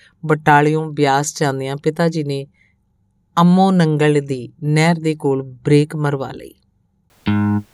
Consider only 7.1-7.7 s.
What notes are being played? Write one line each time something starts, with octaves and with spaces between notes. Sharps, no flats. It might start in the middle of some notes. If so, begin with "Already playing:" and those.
G#2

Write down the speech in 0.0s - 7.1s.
ਬਟਾਲਿਓਂ ਬਿਆਸ ਜਾਂਦਿਆਂ ਪਿਤਾ ਜੀ ਨੇ ਅੰਮੋ ਨੰਗਲ ਦੀ ਨਹਿਰ ਦੇ ਕੋਲ ਬ੍ਰੇਕ ਮਰਵਾ ਲਈ।